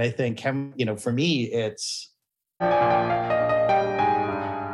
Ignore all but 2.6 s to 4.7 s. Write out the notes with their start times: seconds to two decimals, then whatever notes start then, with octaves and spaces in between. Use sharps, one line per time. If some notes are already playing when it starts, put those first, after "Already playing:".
Already playing: A#1 F3 D5 G5
2.71 G#5
2.81 A#2
2.90 G5
3.10 A#3 F5
3.30 D#5
3.40 A#1
3.49 D#5
3.69 G3 G5
3.98 G#2 G#5
4.28 G2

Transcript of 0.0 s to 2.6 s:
i think you know for me it's